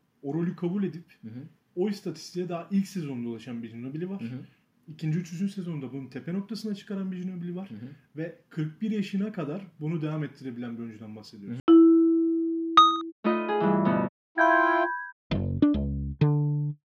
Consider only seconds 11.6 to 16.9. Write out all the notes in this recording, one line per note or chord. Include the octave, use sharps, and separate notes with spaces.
E4
D#6
A3 D#4 F4 B4 D#5
G#4
G2 E3
D2 B2 B3
E4 F4 G5 B5 G6 G#6
F#1
D4
C#2
D3